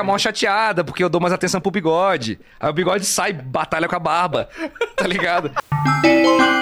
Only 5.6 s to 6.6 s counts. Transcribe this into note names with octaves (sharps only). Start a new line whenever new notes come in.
D3
C4 G#5 E6
E4 D5 G#5 C#7 D#7
C5 G#5 C6
C4 G5 D6 F#6 C7 F#7